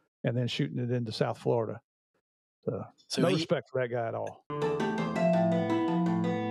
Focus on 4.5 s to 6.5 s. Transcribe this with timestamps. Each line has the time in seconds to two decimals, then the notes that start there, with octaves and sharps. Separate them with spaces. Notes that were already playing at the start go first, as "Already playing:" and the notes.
Already playing: D3
4.62 E2 A4
4.80 A3 G4
4.98 E2 C5
5.16 F3 E5
5.33 A2
5.52 B3
5.70 E4
5.88 F3
6.06 A2
6.24 B3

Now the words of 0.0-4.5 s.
and then shooting it into South Florida. So, so no he, respect for that guy at all.